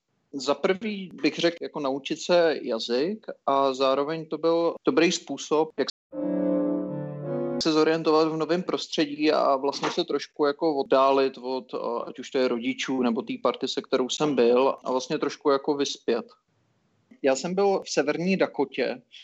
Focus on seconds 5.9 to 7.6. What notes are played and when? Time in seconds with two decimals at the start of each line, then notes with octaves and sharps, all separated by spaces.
6.14 E2 F#3 D4 E4 C5
6.88 D3
7.22 B3 C#4 F4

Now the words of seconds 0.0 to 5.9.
Za prvý bych řekl jako naučit se jazyk a zároveň to byl dobrý způsob, jak